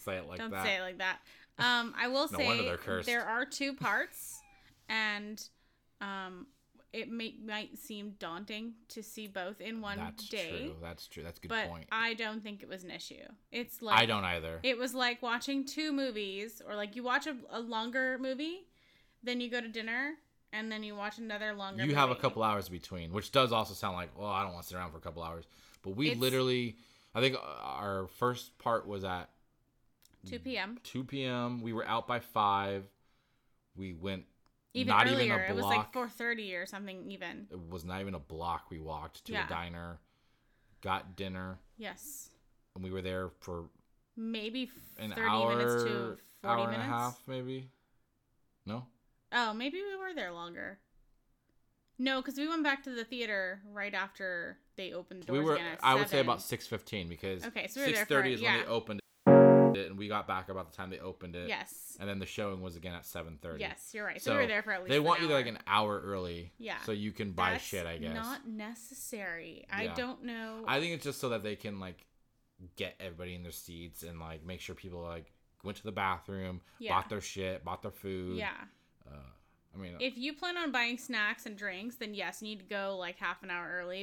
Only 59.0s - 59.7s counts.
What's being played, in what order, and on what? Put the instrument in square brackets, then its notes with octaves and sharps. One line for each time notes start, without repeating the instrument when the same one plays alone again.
[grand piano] C#3 F#3 A#3 C#4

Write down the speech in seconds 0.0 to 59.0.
say it like don't that. say it like that. Um, I will No say there are two parts and um it may, might seem daunting to see both in one day. That's day. true. That's true. That's a good But point. I don't think it was an issue. It's like I don't either. It was like watching two movies, or like you watch a, a longer movie, then you go to dinner, and then you watch another longer. you have a couple hours between, which does also sound like, well, I don't want to sit around for a couple hours. But we It's- literally, I think uh, our first part was at 2 p.m. 2 p.m. We were out by 5. We went Even not earlier, even a it was like 4:30 or something. Even It was not even a block. We walked to Yeah. a diner, got dinner, yes, and we were there for maybe an 30 hour, minutes to 40 hour and minutes. a half, maybe. No, Oh, maybe we were there longer. No, because we went back to the theater right after they opened doors we were. again I would say about six fifteen because Okay, so we six thirty is when yeah. they opened